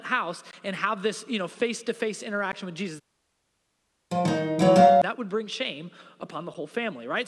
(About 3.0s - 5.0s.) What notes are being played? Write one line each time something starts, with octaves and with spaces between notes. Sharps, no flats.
F3
D#3 D#4
E3 F#3 C#5
F#3 F5 A#5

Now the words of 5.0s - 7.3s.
That would bring shame upon the whole family, right?